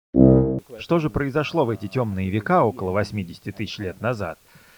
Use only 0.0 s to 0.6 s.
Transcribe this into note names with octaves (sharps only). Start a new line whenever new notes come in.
C2